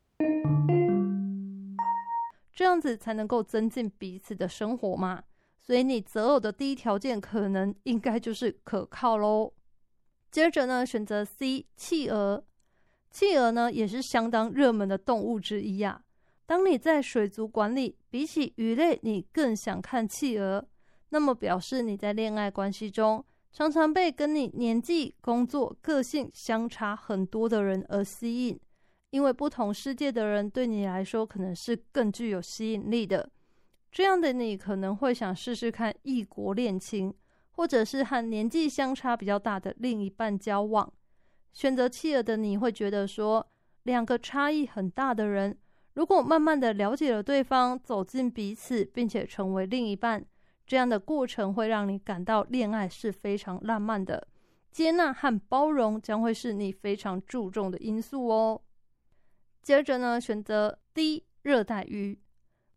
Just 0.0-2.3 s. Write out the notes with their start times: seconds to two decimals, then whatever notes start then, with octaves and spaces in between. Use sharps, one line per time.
0.20 D#4
0.45 D3
0.69 F4
0.88 G3
1.79 A#5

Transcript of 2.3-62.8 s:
这样子才能够增进彼此的生活嘛。所以你择偶的第一条件可能应该就是可靠喽。接着呢，选择 C 企鹅，企鹅呢也是相当热门的动物之一呀。当你在水族馆里，比起鱼类，你更想看企鹅，那么表示你在恋爱关系中常常被跟你年纪、工作、个性相差很多的人而吸引，因为不同世界的人对你来说可能是更具有吸引力的。这样的你可能会想试试看异国恋情。或者是和年纪相差比较大的另一半交往，选择企鹅的你会觉得说，两个差异很大的人，如果慢慢的了解了对方，走进彼此，并且成为另一半，这样的过程会让你感到恋爱是非常浪漫的。接纳和包容将会是你非常注重的因素哦。接着呢，选择 D 热带鱼，